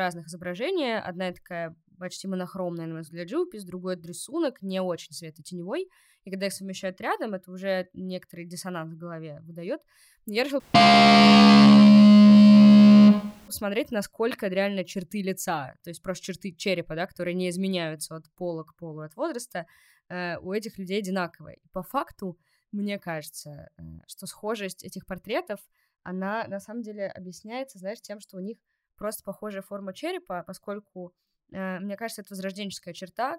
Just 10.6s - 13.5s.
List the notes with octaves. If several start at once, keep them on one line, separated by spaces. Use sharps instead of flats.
G#3 F5